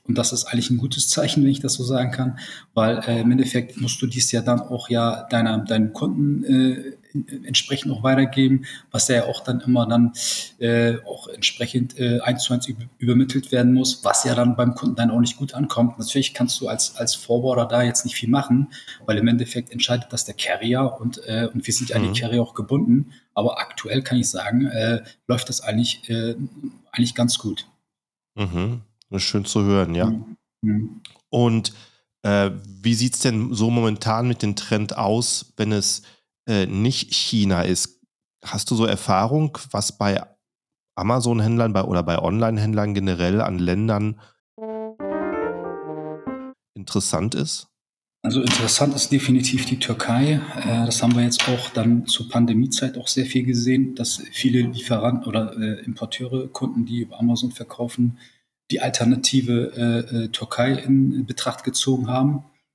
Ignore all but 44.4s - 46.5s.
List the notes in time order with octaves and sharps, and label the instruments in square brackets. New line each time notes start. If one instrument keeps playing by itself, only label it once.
[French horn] A3
[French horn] G3 [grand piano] D4
[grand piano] D#4
F4
A4
[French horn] F3 [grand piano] A#4
[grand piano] A#4
G4
[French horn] D#3
[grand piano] C4